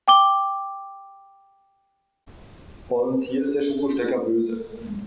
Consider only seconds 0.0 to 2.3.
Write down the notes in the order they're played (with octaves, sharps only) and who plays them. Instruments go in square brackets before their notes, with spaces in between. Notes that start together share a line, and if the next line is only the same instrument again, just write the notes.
[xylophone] G5 D6 G7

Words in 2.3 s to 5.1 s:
und hier ist der Schuko-Stecker böse.